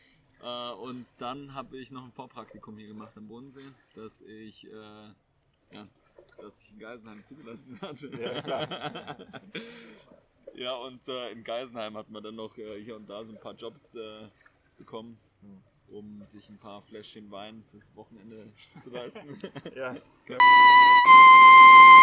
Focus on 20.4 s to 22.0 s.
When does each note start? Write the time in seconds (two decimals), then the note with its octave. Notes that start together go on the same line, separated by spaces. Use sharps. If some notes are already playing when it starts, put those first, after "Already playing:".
Already playing: B5
21.07 C6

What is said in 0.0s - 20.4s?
Äh, und dann habe ich noch ein Vorpraktikum hier gemacht am Bodensee, dass ich, äh, ja, dass ich in Geisenheim zugelassen hatte. ja, klar. Ja, und äh, in Geisenheim hat man dann noch äh, hier und da so ein paar Jobs äh, bekommen, um sich ein paar Fläschchen Wein fürs Wochenende zu leisten. Ja, wenn